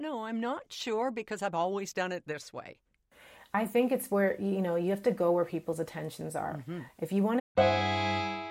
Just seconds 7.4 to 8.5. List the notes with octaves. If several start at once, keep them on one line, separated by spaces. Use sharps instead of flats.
G2 E4 G#4 C5 E5 F#5